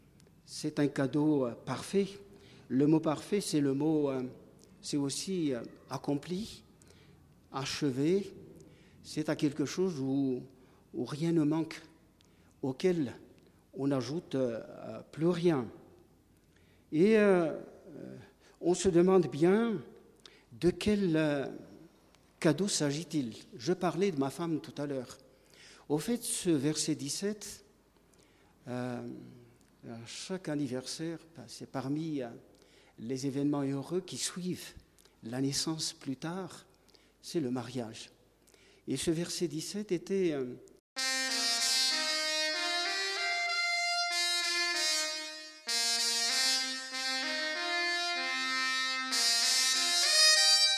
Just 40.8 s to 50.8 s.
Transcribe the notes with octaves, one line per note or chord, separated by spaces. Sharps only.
C4
A#3
C4
D#4
F4
G4
F5
F5
F4
F4
D#4
A#3
A#3
C4
C4
D#4
F4
C4
A#3
C4
F4
D#5
G5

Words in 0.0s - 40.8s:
C'est un cadeau parfait. Le mot parfait, c'est le mot, c'est aussi accompli, achevé. C'est à quelque chose où, rien ne manque, auquel on n'ajoute euh, plus rien. Et euh, on se demande bien de quel euh, cadeau s'agit-il. Je parlais de ma femme tout à l'heure. Au fait, ce verset 17, chaque anniversaire, ben, c'est parmi les événements heureux qui suivent la naissance plus tard, c'est le mariage. Et ce verset 17 était